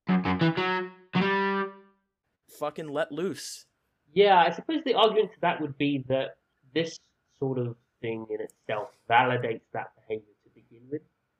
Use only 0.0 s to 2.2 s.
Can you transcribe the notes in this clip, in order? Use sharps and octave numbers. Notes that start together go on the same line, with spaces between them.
F#2
F#2
E3
F#3
F#3
G3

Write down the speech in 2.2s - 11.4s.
fucking let loose. Yeah, I suppose the argument to that would be that this sort of thing in itself validates that behavior to begin with.